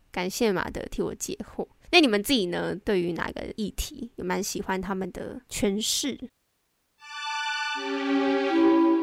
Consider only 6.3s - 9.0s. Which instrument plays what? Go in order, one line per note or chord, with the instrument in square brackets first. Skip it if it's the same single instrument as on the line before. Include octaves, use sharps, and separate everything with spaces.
[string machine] A5 D6 F#6
C#4 G4
[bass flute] E4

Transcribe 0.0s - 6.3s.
感谢马德替我解惑。那你们自己呢？对于哪个议题也蛮喜欢他们的诠释？